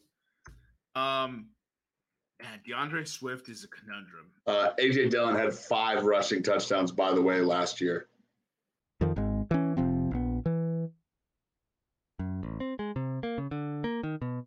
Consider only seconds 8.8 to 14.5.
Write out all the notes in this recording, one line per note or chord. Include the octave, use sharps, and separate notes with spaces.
F2 D#3 F3
G#1 G#3
E3 C#4
F1 C3 F3 C4
A#1 B3
E3
F#2
A1
C4
G#3
C3
A#3
C#3
D3
A#3
D#3
B2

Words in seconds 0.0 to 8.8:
Um, man, D'Andre Swift is a conundrum. Uh, AJ Dillon had five rushing touchdowns, by the way, last year.